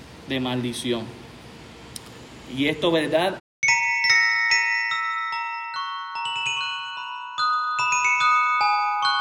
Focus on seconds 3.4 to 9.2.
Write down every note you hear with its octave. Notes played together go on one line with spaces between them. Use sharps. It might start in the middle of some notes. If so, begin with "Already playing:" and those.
C#7
A#5 B6 D#7
B6
E6 A#6 C#7
A#5 B6 D#7
E6
A#5
C#6 F#6
A#5
F#7
E7
D#7 F#7
C#6 F#6
B5
D#6 F#6
B5 E7
D#7
C#7 E7
D#6 F#6
G#5
C#6 F#6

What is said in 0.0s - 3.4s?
de maldición. Y esto, ¿verdad?